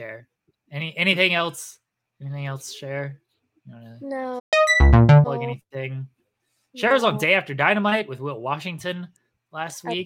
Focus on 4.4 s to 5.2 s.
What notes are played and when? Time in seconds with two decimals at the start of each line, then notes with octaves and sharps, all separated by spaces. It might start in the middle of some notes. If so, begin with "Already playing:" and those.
4.53 D#5
4.67 B6
4.80 C#2
4.93 A#2
5.09 D3